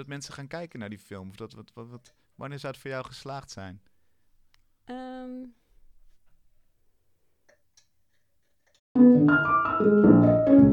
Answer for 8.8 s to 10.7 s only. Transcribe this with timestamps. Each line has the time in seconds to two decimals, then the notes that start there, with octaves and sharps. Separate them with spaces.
8.95 B3
9.15 D3
9.28 F6
9.45 D6
9.65 E6
9.80 G#3
10.04 A#1
10.23 D#5
10.47 C#4
10.58 C#2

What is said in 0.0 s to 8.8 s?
dat mensen gaan kijken naar die film? Of dat, wat, wat, wat, wanneer zou het voor jou geslaagd zijn? Ehm.